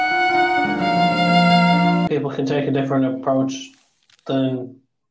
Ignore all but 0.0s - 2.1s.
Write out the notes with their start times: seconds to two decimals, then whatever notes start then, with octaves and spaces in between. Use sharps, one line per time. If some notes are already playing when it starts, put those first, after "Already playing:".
Already playing: D#4 F#5
0.11 F4
0.29 F4
0.34 D#4
0.57 D4
0.64 G#3 A#3
0.79 F#3 F5
0.96 F3
1.11 G#3
1.26 A#3
1.50 A#3
1.73 D4
1.84 F4